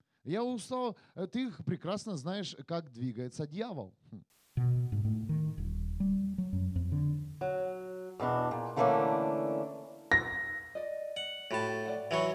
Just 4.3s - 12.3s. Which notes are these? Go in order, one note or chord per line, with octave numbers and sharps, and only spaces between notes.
B2
G#2
A2
D#3
D#1
G3
F#3
F#2
F2
D3
F#3
E2 B2 E3 D4
A#2
D3 E3 A3 A#3 C#4 D4
A#6
D5 D#5
F#5
A2 F#4 G4 A5 B5
D5 F#5
E3 F#3 E4 B5 C#6